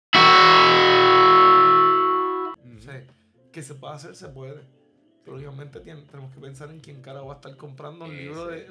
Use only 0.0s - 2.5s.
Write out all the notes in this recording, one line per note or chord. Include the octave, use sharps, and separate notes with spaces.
E4 F#4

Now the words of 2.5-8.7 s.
Ujú. O sea, que se puede hacer, se puede. Pero obviamente tenemos que pensar en quién cara va a estar comprando un libro de